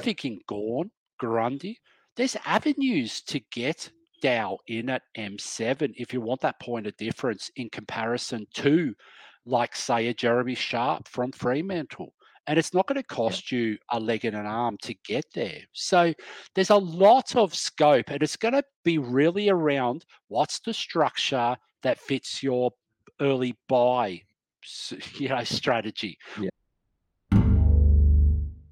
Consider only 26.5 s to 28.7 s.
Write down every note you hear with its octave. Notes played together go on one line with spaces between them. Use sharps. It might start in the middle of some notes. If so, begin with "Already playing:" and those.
G1 D2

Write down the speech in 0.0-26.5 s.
thinking Gawn, Grundy there's avenues to get Dow in at M7 if you want that point of difference in comparison to, like, say, a Jeremy Sharp from Fremantle. And it's not going to cost you a leg and an arm to get there. So there's a lot of scope, and it's going to be really around what's the structure that fits your early buy you know strategy yeah.